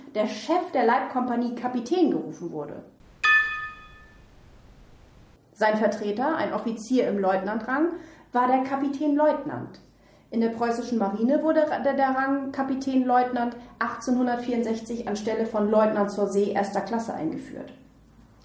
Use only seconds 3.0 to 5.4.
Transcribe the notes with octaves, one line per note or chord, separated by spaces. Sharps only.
D#6 A6 D#7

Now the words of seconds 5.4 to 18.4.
Sein Vertreter, ein Offizier im Leutnantrang, war der Kapitänleutnant. In der preußischen Marine wurde der Rang Kapitänleutnant 1864 anstelle von Leutnant zur See erster Klasse eingeführt.